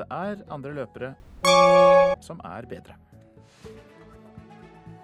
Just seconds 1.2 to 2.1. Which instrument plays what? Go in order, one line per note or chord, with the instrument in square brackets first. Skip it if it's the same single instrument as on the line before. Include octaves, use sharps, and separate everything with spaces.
[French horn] F3 [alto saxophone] C#5 [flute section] G#5 [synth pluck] C#6 D6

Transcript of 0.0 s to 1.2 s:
det er andre løpere